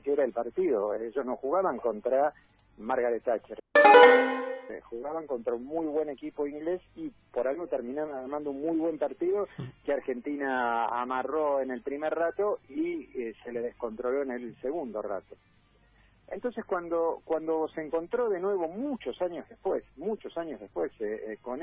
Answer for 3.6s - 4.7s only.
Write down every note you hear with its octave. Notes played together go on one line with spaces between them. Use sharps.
D5
G#4
B4
C4